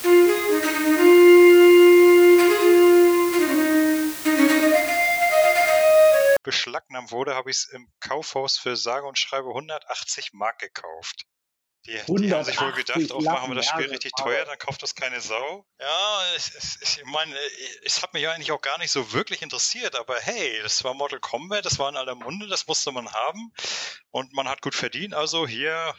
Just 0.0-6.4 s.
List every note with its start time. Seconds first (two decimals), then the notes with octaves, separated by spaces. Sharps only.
0.04 F4
0.27 G#4
0.50 D#4
0.62 D#4
0.74 D#4
0.85 D#4
0.97 F4
2.38 F4
2.49 G#4
2.60 F4
3.32 F4
3.40 D#4
3.49 C#4
3.56 D#4
4.25 D#4
4.37 C#4
4.49 D#4
4.61 D#5
4.73 F5
4.87 F5
5.20 F5
5.31 D#5
5.43 F5
5.55 F5
5.67 D#5
6.13 C#5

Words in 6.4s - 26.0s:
beschlagnahmt wurde, habe ich es im Kaufhaus für sage und schreibe 180 Mark gekauft. Die, die haben sich wohl gedacht, auch machen wir das Spiel richtig teuer, dann kauft das keine Sau. Ja, es, es, ich meine, es hat mich eigentlich auch gar nicht so wirklich interessiert, aber hey, das war Mortal Kombat, das war in aller Munde, das musste man haben und man hat gut verdient, also hier,